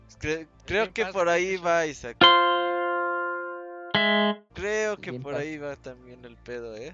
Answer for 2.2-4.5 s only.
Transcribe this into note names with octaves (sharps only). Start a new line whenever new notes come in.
F4 C5 C6
G#3 E5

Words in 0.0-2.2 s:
Cre- creo que por ahí va Isaac.